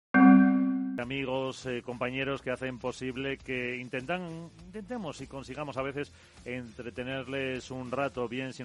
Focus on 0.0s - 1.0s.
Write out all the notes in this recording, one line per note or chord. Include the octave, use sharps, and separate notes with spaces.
G3 B3 C4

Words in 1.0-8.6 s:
amigos, eh, compañeros que hacen posible que intentan, intentemos y consigamos a veces entretenerles un rato, bien si